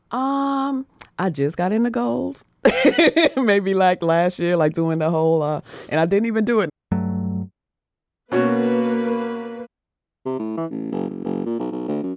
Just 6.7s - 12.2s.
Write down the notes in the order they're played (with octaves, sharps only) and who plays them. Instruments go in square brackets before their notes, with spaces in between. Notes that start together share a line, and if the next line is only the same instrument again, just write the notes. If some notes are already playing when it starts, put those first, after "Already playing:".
[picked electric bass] G2 F#3 A3
[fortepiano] B2 C#4 F#4 [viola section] A#3 B4
[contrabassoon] C3
A2
E3
A1
F#1
F#1
F#1
A#2
B1
B1
D2
F#2